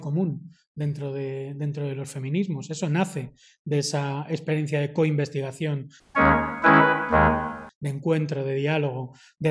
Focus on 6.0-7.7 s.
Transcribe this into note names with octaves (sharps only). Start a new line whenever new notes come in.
D#2 D#3 G#3 C#4 C#5
D#3 G#3 C#4 E4 B4
D#2 D#3 G#3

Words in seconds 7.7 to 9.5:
de encuentro, de diálogo, de